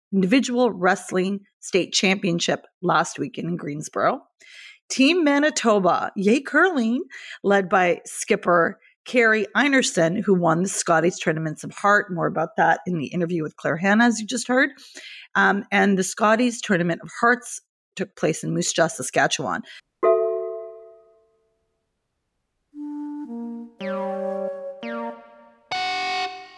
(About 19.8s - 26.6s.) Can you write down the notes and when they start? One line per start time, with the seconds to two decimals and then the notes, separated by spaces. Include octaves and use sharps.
20.03 F#4 A4 E5
22.74 D4
23.27 A#3
23.81 G3 C#5
24.83 A#3 D5
25.72 G4 F#5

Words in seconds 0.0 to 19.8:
individual wrestling state championship last weekend in Greensboro. Team Manitoba, yay curling, led by skipper Kerri Einarson, who won the Scotties Tournaments of Heart. More about that in the interview with Claire Hanna, as you just heard. Um, and the Scotties Tournament of Hearts took place in Moose Jaw, Saskatchewan.